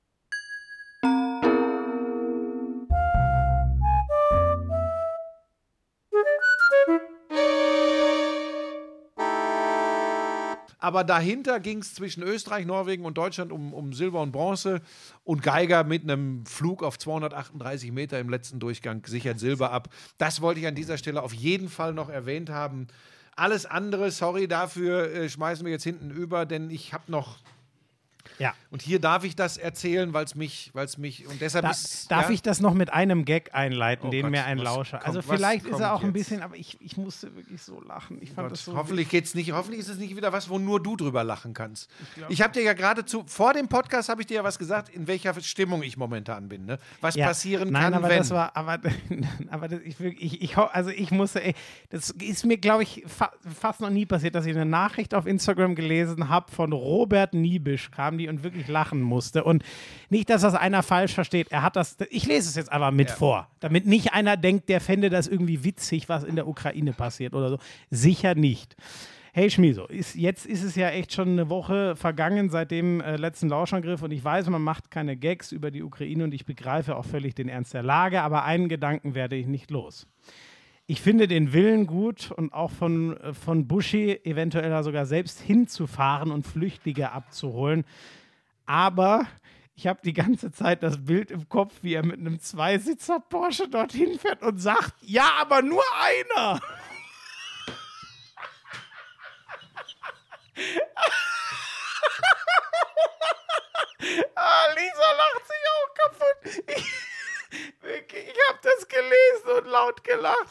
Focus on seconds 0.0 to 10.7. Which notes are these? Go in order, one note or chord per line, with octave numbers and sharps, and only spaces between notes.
G#6
C4 A#5
B3 C4 E4 G#4 A#4
D#2 F5
C2 B2
G#5
D5
F2 A#3
E5
G#4
D5
F#6
F6
C#5
E4
D#4 C#5 D5
A3 D#4 E4 G4 A4